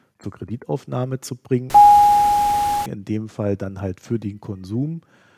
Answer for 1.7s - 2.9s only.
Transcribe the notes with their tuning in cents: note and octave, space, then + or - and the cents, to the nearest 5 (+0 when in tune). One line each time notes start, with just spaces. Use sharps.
G#5 -15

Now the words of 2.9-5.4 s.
In dem Fall dann halt für den Konsum